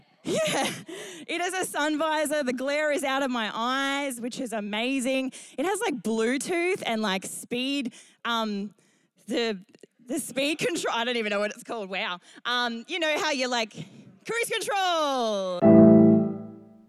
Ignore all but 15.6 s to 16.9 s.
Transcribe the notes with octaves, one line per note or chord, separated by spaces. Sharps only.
A2 E3 G3 E5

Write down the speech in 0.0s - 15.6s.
Yeah, it has a sun visor. The glare is out of my eyes, which is amazing. It has like Bluetooth and like speed. Um, the the speed control. I don't even know what it's called. Wow. Um, you know how you're like cruise control.